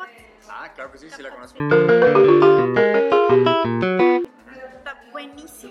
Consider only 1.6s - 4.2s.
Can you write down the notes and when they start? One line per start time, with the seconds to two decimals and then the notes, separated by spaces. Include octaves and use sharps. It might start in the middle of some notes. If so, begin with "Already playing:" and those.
Already playing: D3
1.71 F3 A#4
1.89 A#3 A#4
2.02 B4
2.07 D3
2.15 G4
2.24 D3 F4
2.42 F4 G4
2.59 B2
2.76 G#3 A#4
2.94 C#4 A#4
3.12 F4 G#4
3.29 B2 G4
3.46 E4
3.65 A#2
3.82 F#3
3.99 B3 F4